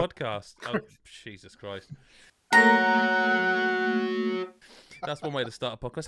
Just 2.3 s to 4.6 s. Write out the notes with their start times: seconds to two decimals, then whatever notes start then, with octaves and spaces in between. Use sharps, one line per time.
2.53 A3 A#3 F#4 C#5 F#5 A#5